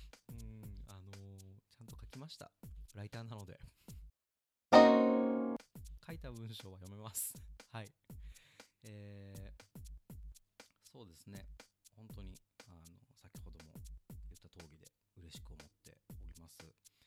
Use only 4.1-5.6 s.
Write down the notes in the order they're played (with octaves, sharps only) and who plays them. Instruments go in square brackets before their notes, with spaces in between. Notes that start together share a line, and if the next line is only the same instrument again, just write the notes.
[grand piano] A#3 C#4 [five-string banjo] C4 D#4 F#4 C5 D#5